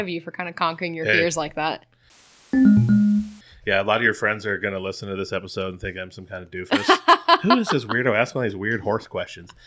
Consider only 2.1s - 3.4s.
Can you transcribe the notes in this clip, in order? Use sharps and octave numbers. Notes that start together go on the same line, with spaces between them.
C4
G#3
A#2
G#3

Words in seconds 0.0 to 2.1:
of you for kind of conquering your Hey. fears like that.